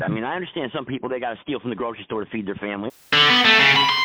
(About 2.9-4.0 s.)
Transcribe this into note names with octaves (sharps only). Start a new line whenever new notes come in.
D3
B3
A3
C#3
B5
C6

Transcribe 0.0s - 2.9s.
I mean, I understand some people they got to steal from the grocery store to feed their family.